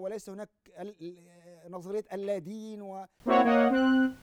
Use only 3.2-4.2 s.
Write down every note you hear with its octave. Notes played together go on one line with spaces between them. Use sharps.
A#3 C4 E4 F#4 C#5 F#5
A#3 C#5 D#5 F#5
C4 F#6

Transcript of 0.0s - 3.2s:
وليس هناك نظرية اللادين